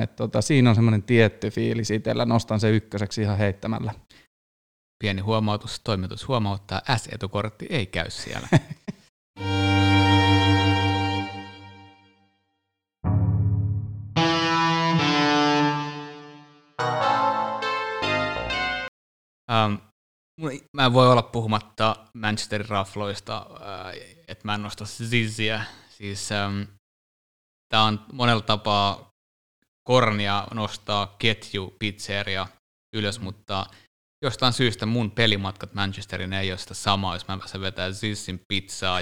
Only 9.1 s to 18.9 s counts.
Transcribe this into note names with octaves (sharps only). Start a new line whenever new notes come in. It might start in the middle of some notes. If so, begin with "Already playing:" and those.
G2 A#4 G5
F1 F2 G#2 C#3
E3
D3
B2 D#3 F#5 A#6
A2 C#4 A4 C5
A4 C5
G#1 D#5 F5 A5 D#6
A#1
C5 F#5